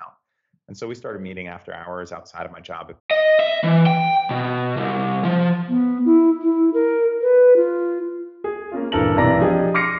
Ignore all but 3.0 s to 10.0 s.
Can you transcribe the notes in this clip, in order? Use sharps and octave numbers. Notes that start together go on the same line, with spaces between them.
D#5
E5
E3
G5
B2
C2
F3
B3
E4
E4
A#4
B4
F4
G#4
A#3 C#4 F4
D#1 G2 E3 A4 A#4 F#7
B1 C3 E3 D5 A#5 A#6
F3 D4 G4 G#4 D#5
C6 D6 F6 A#6 C7 C#7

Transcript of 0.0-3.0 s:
out." And so we started meeting after hours outside of my job at